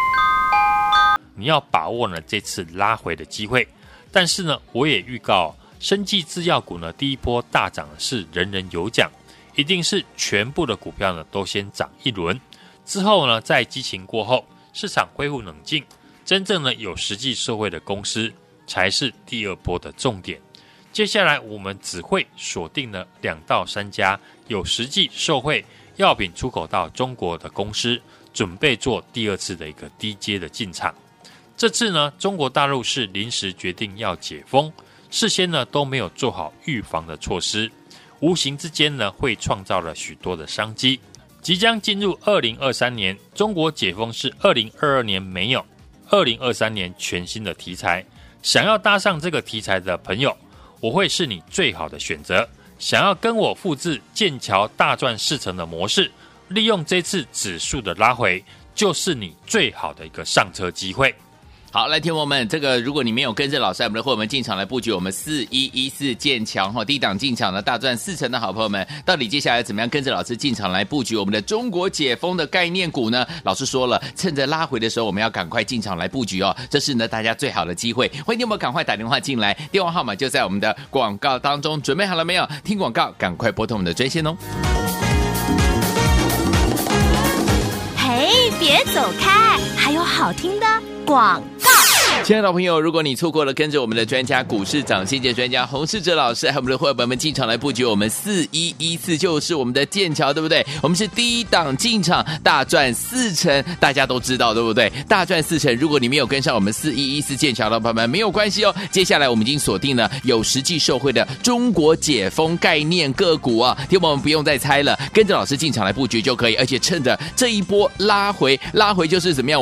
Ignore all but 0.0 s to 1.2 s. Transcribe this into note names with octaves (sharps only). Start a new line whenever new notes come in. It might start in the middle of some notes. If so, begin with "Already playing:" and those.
Already playing: C6 C7
D#6 G6
G#5
D#6 G6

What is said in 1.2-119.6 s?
你要把握呢这次拉回的机会。但是呢，我也预告，生技制药股呢第一波大涨是人人有奖，一定是全部的股票呢都先涨一轮，之后呢在激情过后，市场恢复冷静。真正呢有实际受惠的公司才是第二波的重点。接下来我们只会锁定了两到三家有实际受惠药品出口到中国的公司，准备做第二次的一个低阶的进场。这次呢，中国大陆是临时决定要解封，事先呢都没有做好预防的措施，无形之间呢会创造了许多的商机。即将进入二零二三年，中国解封是二零二二年没有。二零二三年全新的题材，想要搭上这个题材的朋友，我会是你最好的选择。想要跟我复制剑桥大赚四成的模式，利用这次指数的拉回，就是你最好的一个上车机会。好，来，听我们，这个如果你没有跟着老师，我们的伙伴们进场来布局我们四一一四建强哈低档进场的大赚四成的好朋友们，到底接下来怎么样跟着老师进场来布局我们的中国解封的概念股呢？老师说了，趁着拉回的时候，我们要赶快进场来布局哦，这是呢大家最好的机会。欢迎你们赶快打电话进来，电话号码就在我们的广告当中，准备好了没有？听广告，赶快拨通我们的专线哦。嘿，别走开，好听的广告。亲爱的朋友，如果你错过了跟着我们的专家股市涨先机专家洪世哲老师，还有我们的伙伴们进场来布局我们四一一四，就是我们的剑桥，对不对？我们是低档进场，大赚四成，大家都知道，对不对？大赚四成，如果你没有跟上我们四一一四剑桥的朋友们，没有关系哦。接下来我们已经锁定了有实际受惠的中国解封概念个股啊，听我们不用再猜了，跟着老师进场来布局就可以，而且趁着这一波拉回，拉回就是怎么样？